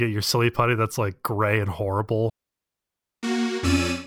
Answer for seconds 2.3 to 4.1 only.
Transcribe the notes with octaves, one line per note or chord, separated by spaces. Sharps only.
A#3 F#4
F2 C#4 D5 E6 D#7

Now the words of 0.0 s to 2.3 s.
get your silly putty that's like gray and horrible